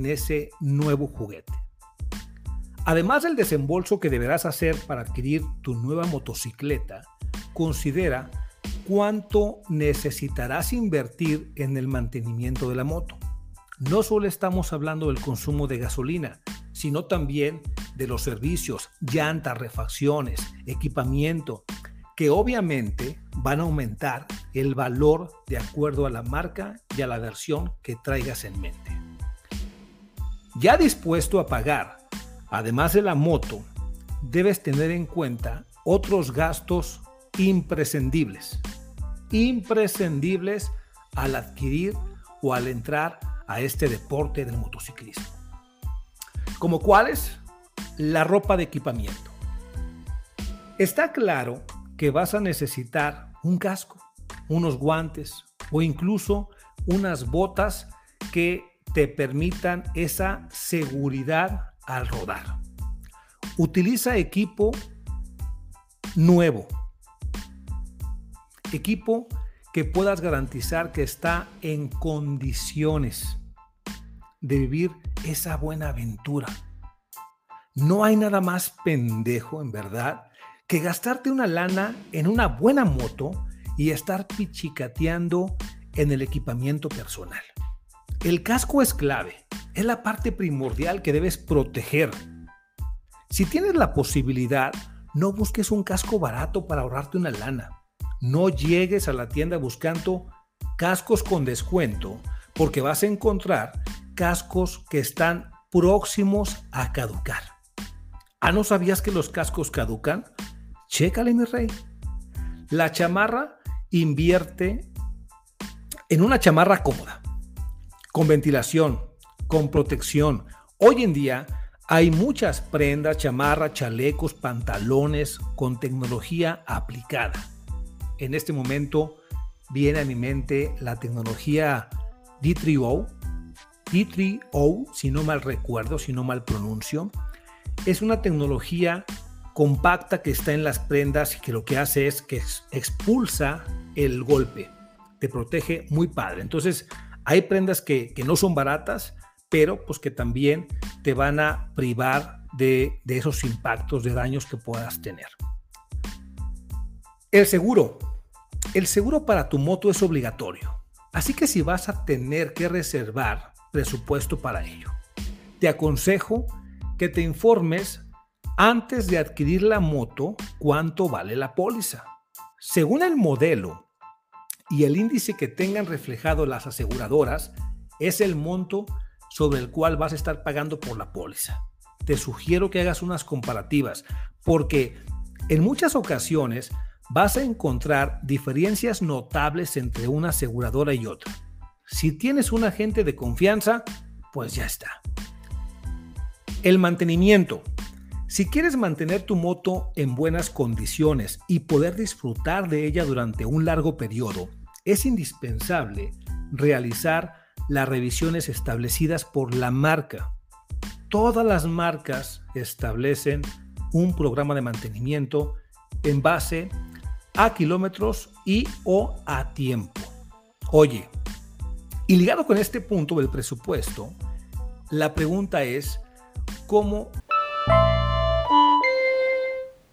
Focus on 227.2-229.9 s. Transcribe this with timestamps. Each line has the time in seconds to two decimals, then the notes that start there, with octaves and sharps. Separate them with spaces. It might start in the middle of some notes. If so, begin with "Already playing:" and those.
227.31 D5 E6
227.67 A#1 E5 C6
228.48 D4 B5
228.84 C5 C7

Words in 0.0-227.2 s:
ese nuevo juguete? Además del desembolso que deberás hacer para adquirir tu nueva motocicleta, considera cuánto necesitarás invertir en el mantenimiento de la moto. No solo estamos hablando del consumo de gasolina, sino también de los servicios, llantas, refacciones, equipamiento, que obviamente van a aumentar el valor de acuerdo a la marca y a la versión que traigas en mente. Ya dispuesto a pagar, además de la moto, debes tener en cuenta otros gastos imprescindibles. Imprescindibles al adquirir o al entrar a este deporte del motociclismo. ¿Como cuáles? la ropa de equipamiento. Está claro que vas a necesitar un casco, unos guantes o incluso unas botas que te permitan esa seguridad al rodar. Utiliza equipo nuevo. Equipo que puedas garantizar que está en condiciones de vivir esa buena aventura. No hay nada más pendejo, en verdad, que gastarte una lana en una buena moto y estar pichicateando en el equipamiento personal. El casco es clave, es la parte primordial que debes proteger. Si tienes la posibilidad, no busques un casco barato para ahorrarte una lana. No llegues a la tienda buscando cascos con descuento porque vas a encontrar cascos que están próximos a caducar. ¿Ah, no sabías que los cascos caducan? Chécale, mi rey. La chamarra invierte en una chamarra cómoda, con ventilación, con protección. Hoy en día hay muchas prendas, chamarra, chalecos, pantalones con tecnología aplicada. En este momento viene a mi mente la tecnología D3O. D3O, si no mal recuerdo, si no mal pronuncio, es una tecnología compacta que está en las prendas y que lo que hace es que expulsa el golpe. Te protege muy padre. Entonces, hay prendas que, no son baratas, pero pues que también te van a privar de, de esos impactos, de daños que puedas tener. El seguro. El seguro para tu moto es obligatorio. Así que si vas a tener que reservar presupuesto para ello, te aconsejo que te informes antes de adquirir la moto cuánto vale la póliza. Según el modelo y el índice que tengan reflejado las aseguradoras, es el monto sobre el cual vas a estar pagando por la póliza. Te sugiero que hagas unas comparativas porque en muchas ocasiones vas a encontrar diferencias notables entre una aseguradora y otra. Si tienes un agente de confianza, pues ya está. El mantenimiento. Si quieres mantener tu moto en buenas condiciones y poder disfrutar de ella durante un largo periodo, es indispensable realizar las revisiones establecidas por la marca. Todas las marcas establecen un programa de mantenimiento en base a kilómetros y o a tiempo. Oye, y ligado con este punto del presupuesto, la pregunta es, ¿cómo